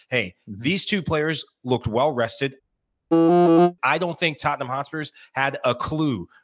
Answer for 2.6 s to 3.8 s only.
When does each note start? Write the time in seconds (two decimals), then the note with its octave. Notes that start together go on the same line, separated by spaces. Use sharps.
3.12 E3
3.29 F3
3.47 E3
3.58 F3